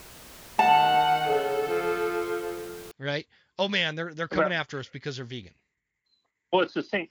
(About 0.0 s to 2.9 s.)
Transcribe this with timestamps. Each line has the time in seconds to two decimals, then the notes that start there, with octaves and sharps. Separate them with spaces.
0.59 D#3 F#5 A5
1.28 C#3 A4
1.66 F3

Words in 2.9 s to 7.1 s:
right? Oh man, they're they're coming after us because they're vegan. Well, it's the same.